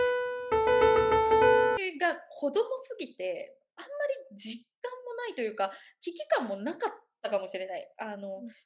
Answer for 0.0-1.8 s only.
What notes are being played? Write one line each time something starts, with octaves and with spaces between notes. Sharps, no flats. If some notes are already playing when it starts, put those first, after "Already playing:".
Already playing: B4
A4
B4
A4
A4
A4
A4
B4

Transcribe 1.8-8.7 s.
が子供すぎて、あんまり実感もないというか、危機感もなかったかもしれない。あの、うん。